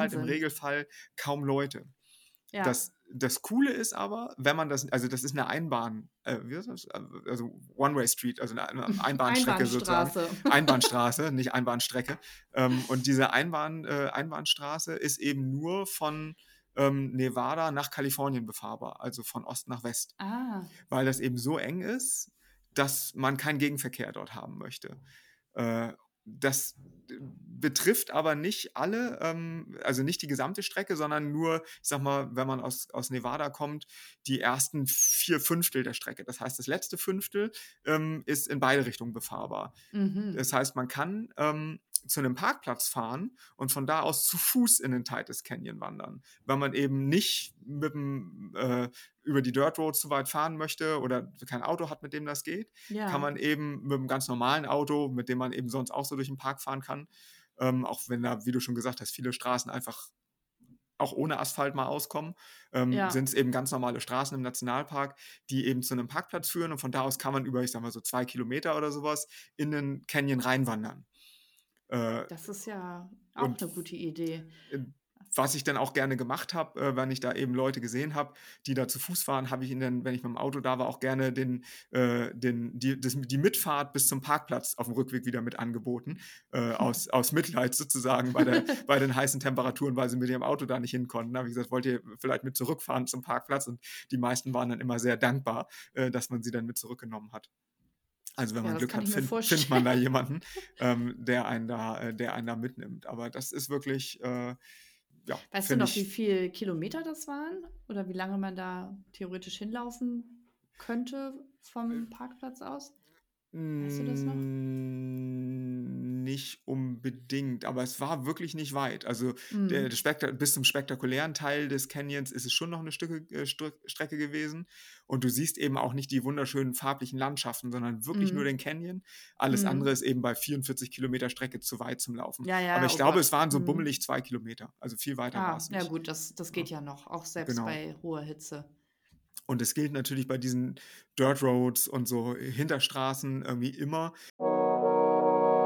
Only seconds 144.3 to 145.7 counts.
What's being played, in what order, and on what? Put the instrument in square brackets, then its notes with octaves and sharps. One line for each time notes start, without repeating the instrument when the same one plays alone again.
[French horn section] D#3 F#3 B3 D#4 A#4 C#5
A#4 C#5
A#4 C#5